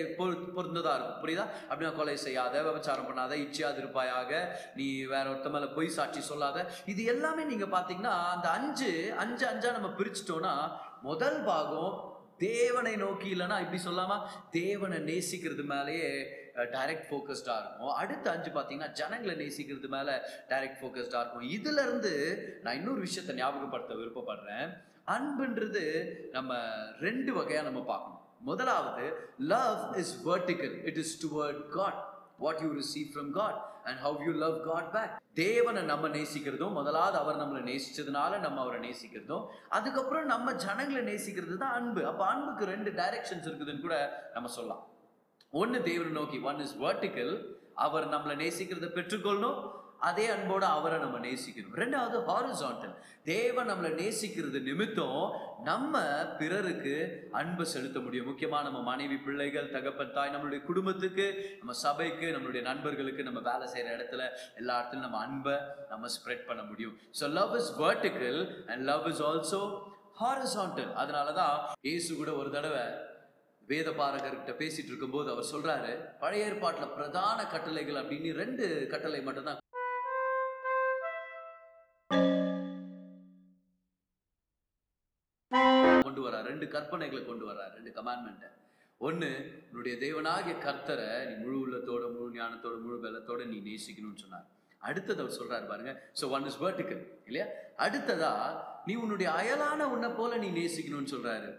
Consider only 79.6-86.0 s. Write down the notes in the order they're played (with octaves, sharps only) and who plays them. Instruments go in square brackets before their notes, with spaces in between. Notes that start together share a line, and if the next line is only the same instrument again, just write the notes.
[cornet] B4
C5
C5
E5
[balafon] F#3 C#4 C5 D5 D#5
[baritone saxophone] C4 [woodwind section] G5 B5
[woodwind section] F2 D#4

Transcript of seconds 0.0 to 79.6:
பொரு பொருந்ததா இருக்கும். புரியுதா? அப்படின்னா கொலை செய்யாத விபச்சாரம் பண்ணாத இச்சியாது இருப்பாயாக நீ வேற ஒருத்த மேல பொய் சாட்சி சொல்லாத. இது எல்லாமே நீங்க பாத்தீங்கன்னா அந்த அஞ்சு அஞ்சு அஞ்சா நம்ம பிரிச்சிட்டோம்னா முதல் பாகம் தேவனை நோக்கி இல்லைன்னா இப்படி சொல்லாமா தேவனை நேசிக்கிறது மேலேயே டைரக்ட் ஃபோக்கஸ்டாக இருக்கும். அடுத்த அஞ்சு பார்த்தீங்கன்னா ஜனங்களை நேசிக்கிறது மேலே டைரக்ட் ஃபோக்கஸ்டாக இருக்கும். இதுலேருந்து நான் இன்னொரு விஷயத்தை ஞாபகப்படுத்த விருப்பப்படுறேன். அன்புன்றது நம்ம ரெண்டு வகையாக நம்ம பார்க்கணும். முதலாவது love is vertical. It is toward God what you receive from God and how you love God back தேவனை நம்ம நேசிக்கிறதும் முதலாவது அவர் நம்மளை நேசிச்சதுனால நம்ம அவரை நேசிக்கிறதும் அதுக்கப்புறம் நம்ம ஜனங்களை நேசிக்கிறது தான் அன்பு. அப்போ அன்புக்கு ரெண்டு டைரக்ஷன்ஸ் இருக்குதுன்னு கூட நம்ம சொல்லலாம். ஒன்று தேவனை நோக்கி ஒன் இஸ் வர்டிக்கல் அவர் நம்மளை நேசிக்கிறத பெற்றுக்கொள்ளணும். அதே அன்போடு அவரை நம்ம நேசிக்கணும். ரெண்டாவது ஹாரிசான்டல் தேவன் நம்மளை நேசிக்கிறது நிமித்தம் நம்ம பிறருக்கு அன்பு செலுத்த முடியும். முக்கியமாக நம்ம மனைவி பிள்ளைகள் தகப்பன் தாய் நம்மளுடைய குடும்பத்துக்கு நம்ம சபைக்கு நம்மளுடைய நண்பர்களுக்கு நம்ம வேலை செய்கிற இடத்துல எல்லா இடத்துலையும் நம்ம அன்பை நம்ம ஸ்ப்ரெட் பண்ண முடியும். So love is vertical and love is also horizontal அதனால தான் இயேசு கூட ஒரு தடவை வேத பாரகர்கிட்ட பேசிட்டு இருக்கும்போது அவர் சொல்றாரு பழைய ஏற்பாட்டில் பிரதான கட்டளைகள் அப்படின்னு ரெண்டு கட்டளை மட்டும் தான்